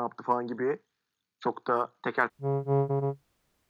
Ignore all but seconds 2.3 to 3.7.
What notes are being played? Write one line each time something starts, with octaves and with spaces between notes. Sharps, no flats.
C#3
C#3
C#3
C#3